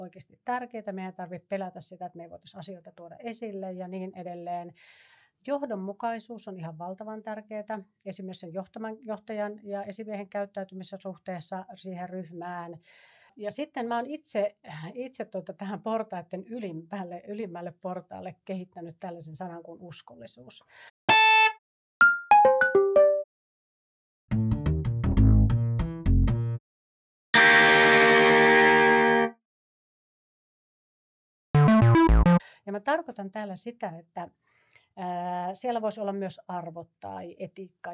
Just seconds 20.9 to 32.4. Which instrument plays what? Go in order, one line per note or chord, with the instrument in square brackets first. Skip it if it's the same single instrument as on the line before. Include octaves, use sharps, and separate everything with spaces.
[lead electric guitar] A4
[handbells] F6
G#5
C5
F#6
G4
D5
[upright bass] A2
D3
D#2
A#2
D#1
G#1
A#2
E3
F1
A#2
[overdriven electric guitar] A#3 G4
[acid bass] D3
A3
A#2
E4
A1
F3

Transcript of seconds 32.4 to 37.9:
Ja mä tarkoitan täällä sitä, että ää, siellä voisi olla myös arvot tai etiikka.